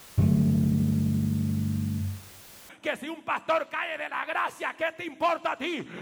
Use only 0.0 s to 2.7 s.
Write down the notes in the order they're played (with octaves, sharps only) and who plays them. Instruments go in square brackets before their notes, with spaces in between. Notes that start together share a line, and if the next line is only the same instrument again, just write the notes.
[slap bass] G2 D3 F#3 A3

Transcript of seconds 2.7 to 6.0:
Que si un pastor cae de la gracia, ¿qué te importa a ti?